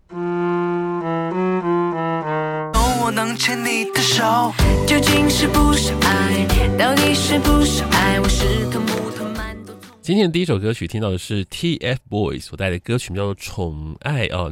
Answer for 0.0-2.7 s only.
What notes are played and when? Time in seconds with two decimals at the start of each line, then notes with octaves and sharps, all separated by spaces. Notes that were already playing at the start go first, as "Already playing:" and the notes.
0.13 F3
1.04 E3
1.34 F#3
1.63 F3
1.94 E3
2.24 D#3